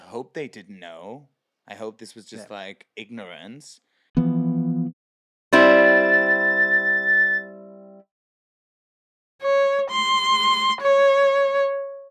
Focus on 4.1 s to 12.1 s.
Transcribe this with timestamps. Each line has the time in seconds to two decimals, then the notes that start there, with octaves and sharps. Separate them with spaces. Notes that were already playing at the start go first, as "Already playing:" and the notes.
4.17 E3 F3 B3
5.53 G3 C4 E4 A6
9.42 C#5
9.91 C6
10.82 C#5